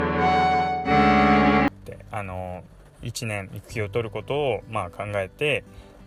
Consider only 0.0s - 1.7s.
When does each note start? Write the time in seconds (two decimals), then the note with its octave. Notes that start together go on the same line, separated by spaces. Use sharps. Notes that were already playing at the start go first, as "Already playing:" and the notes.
Already playing: E2 D3 F#3
0.19 F#5
0.85 D2 D3 G#3 C#4 F#5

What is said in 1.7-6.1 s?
てあの 1年育休を取ることをまあ考えて